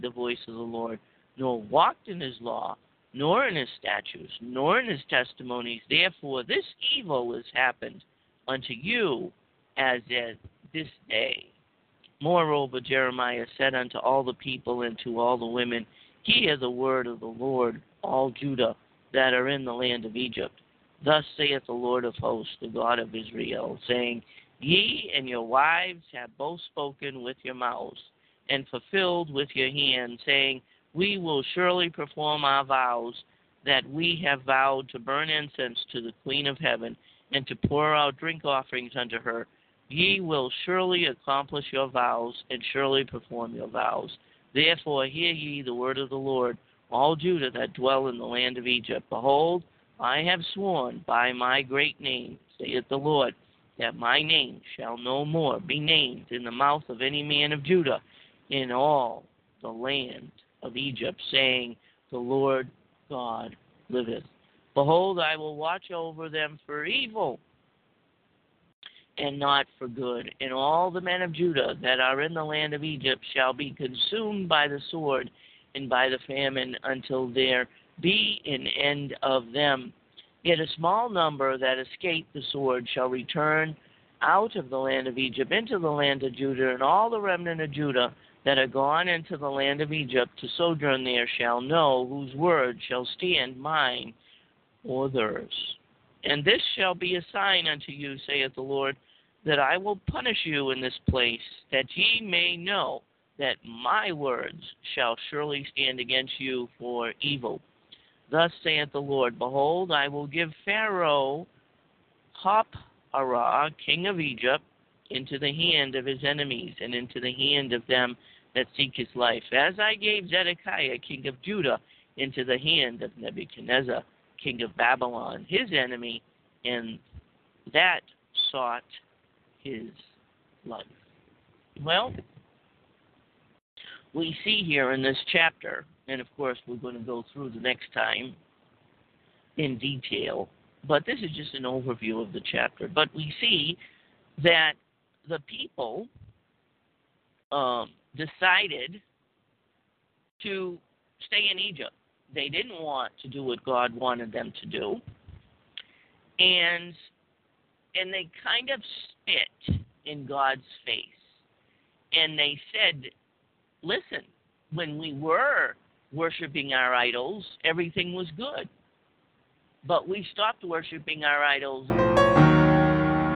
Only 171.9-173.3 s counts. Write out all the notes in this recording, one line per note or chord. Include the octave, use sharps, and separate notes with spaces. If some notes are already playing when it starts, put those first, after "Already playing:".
Already playing: B1 A2 F3
C5
C#5
D#2 D#3 F#3